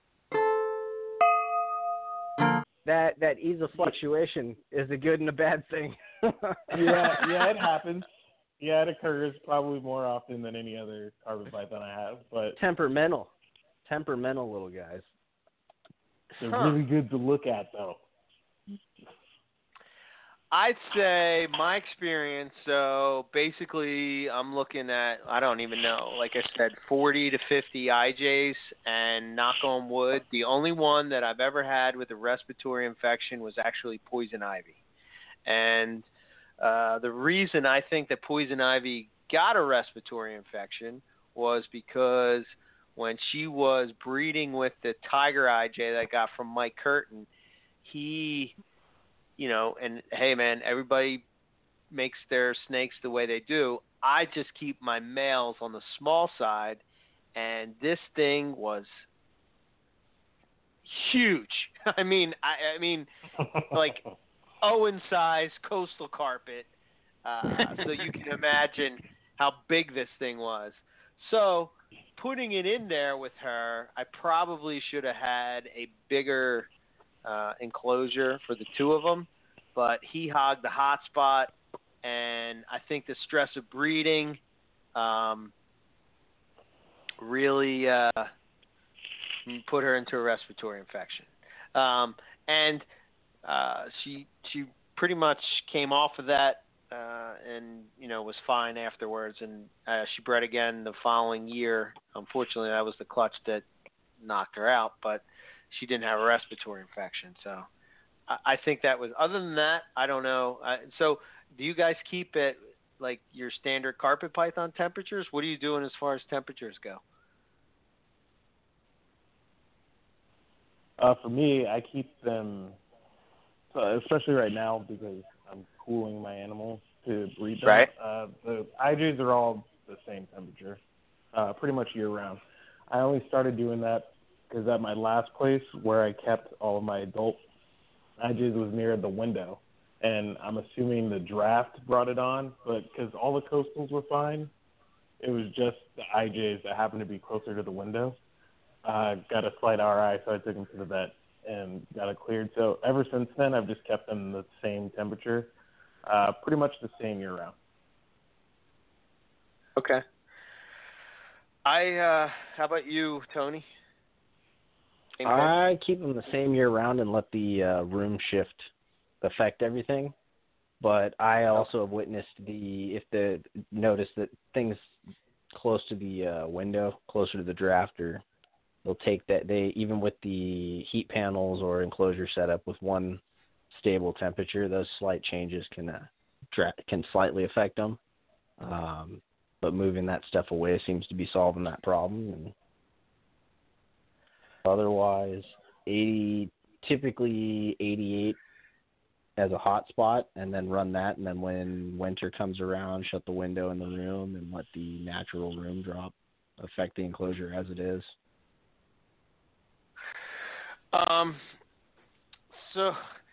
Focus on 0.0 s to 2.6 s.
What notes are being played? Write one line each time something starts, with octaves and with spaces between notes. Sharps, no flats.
A4 C5
F5 D#6
D3 F3 A#3